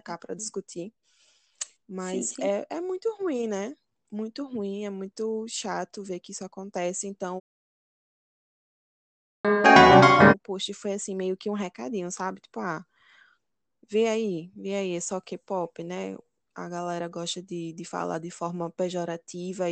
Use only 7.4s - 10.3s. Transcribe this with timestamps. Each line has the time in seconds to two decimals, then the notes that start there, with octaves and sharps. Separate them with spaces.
9.45 G#3
9.64 A3 C#4 F#4 D#5 G5 G#5
9.76 D#2 F#3 F#4 F#5 B5 C#6
9.89 C3 G3 C#4 D4 F#4 G4
10.02 F5 C6 C#6
10.19 D2 G#2 G3 G#3 A#3 C#4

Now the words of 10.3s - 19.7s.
o post foi assim, meio que um recadinho, sabe? Tipo, ah, vê aí, vê aí, é só K-pop, né? A galera gosta de, de falar de forma pejorativa